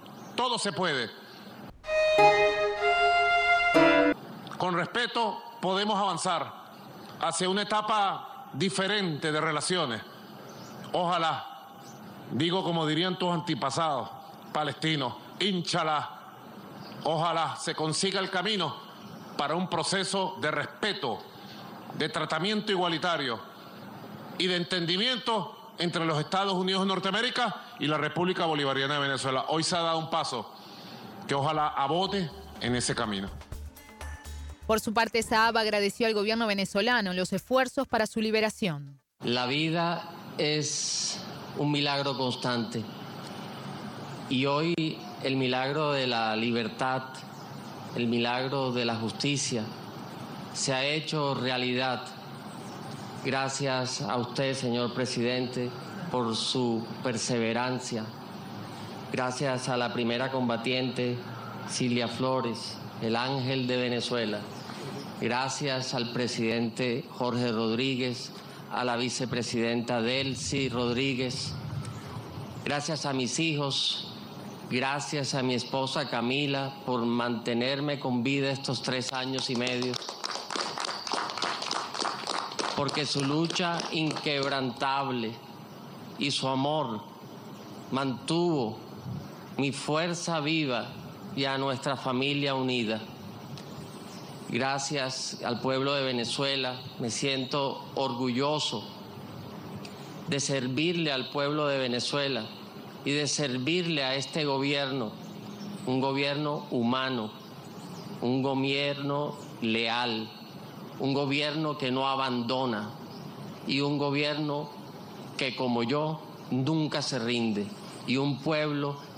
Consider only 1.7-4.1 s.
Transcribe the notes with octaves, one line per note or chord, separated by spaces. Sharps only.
D#5
G#4
F5
D4 E4 B4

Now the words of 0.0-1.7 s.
todo se puede